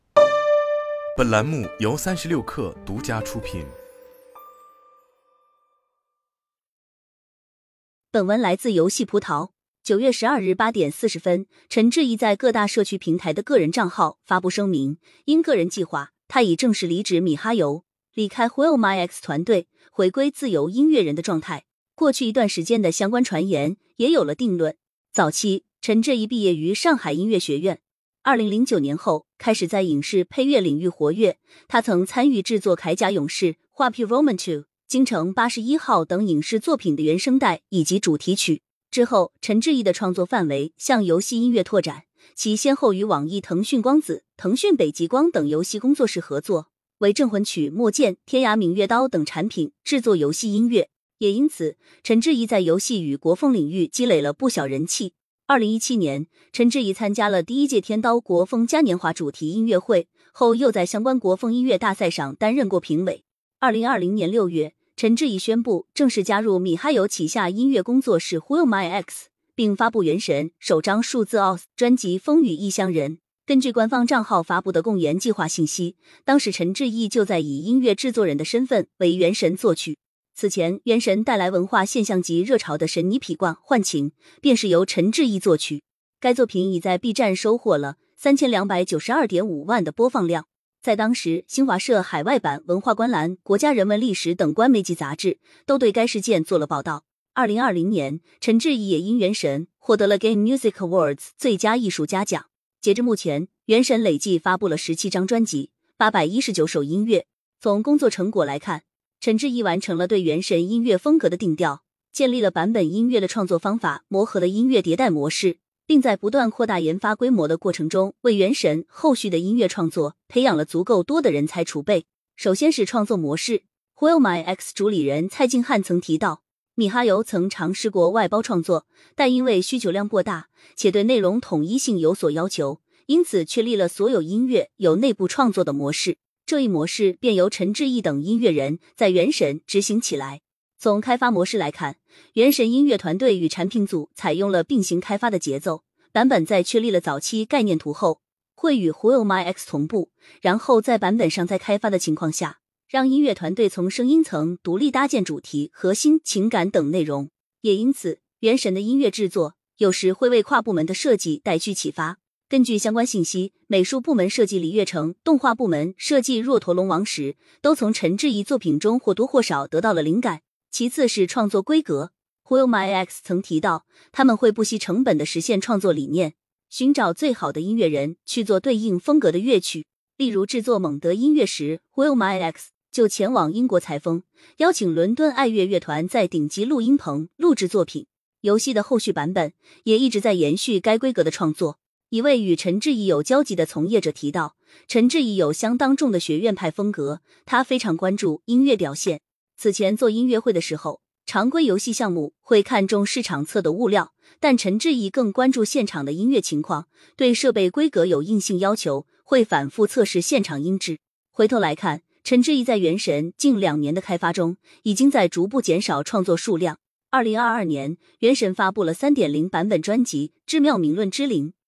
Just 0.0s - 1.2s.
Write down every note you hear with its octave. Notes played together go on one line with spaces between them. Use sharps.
D5